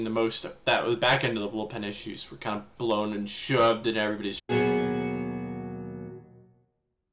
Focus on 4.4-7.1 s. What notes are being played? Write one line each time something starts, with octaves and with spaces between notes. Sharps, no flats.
D#2 B2 F#3 B3 F#4 G#4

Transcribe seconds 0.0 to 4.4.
the most. That was back end of the bullpen issues were kind of blown and shoved in everybody's